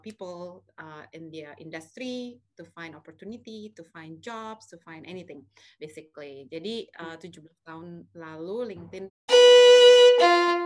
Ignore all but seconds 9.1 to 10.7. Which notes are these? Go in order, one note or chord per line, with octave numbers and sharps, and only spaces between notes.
B4
F4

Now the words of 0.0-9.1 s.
people uh, in their industry to find opportunity, to find jobs, to find anything basically. Jadi uh, 17 tahun lalu LinkedIn